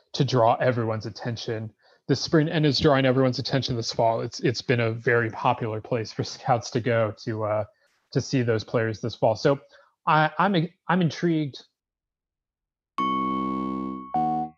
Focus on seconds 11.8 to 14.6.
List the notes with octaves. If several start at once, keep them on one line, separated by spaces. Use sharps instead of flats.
C2 C#6
D#2 F#5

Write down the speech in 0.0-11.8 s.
to draw everyone's attention this spring and is drawing everyone's attention this fall. It's it's been a very popular place for scouts to go to uh, to see those players this fall. So I, I'm I'm intrigued